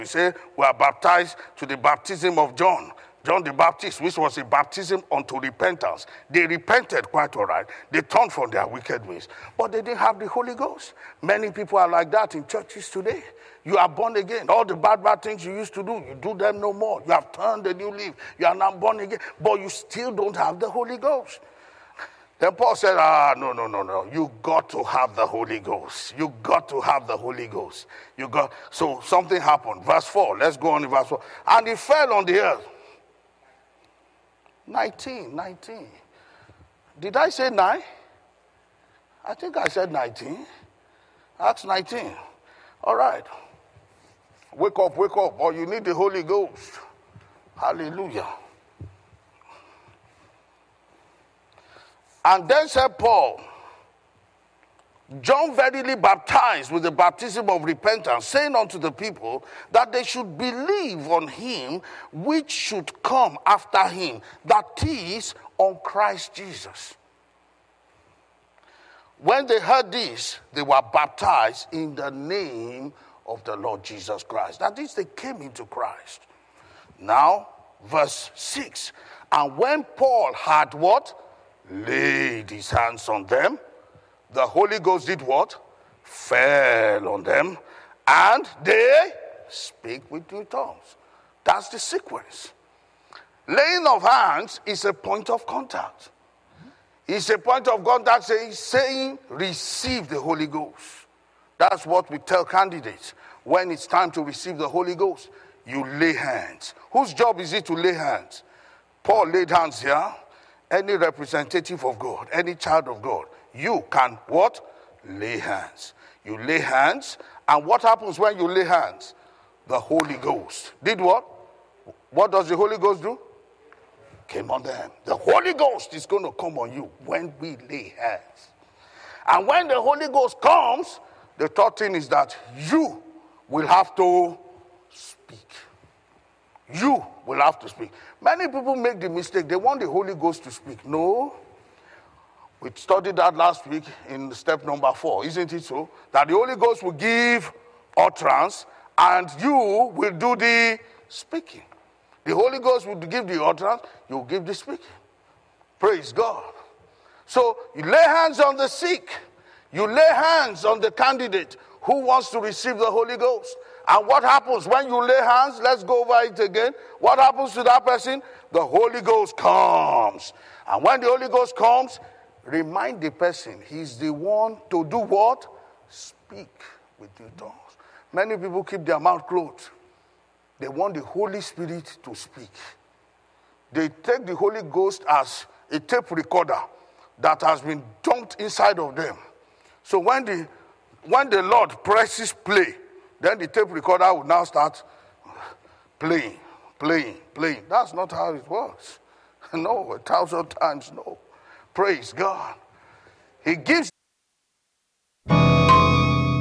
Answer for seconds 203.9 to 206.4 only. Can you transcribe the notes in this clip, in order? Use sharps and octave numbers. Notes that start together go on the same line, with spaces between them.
F1 E3 G#3 D4 C#6 D#6
C6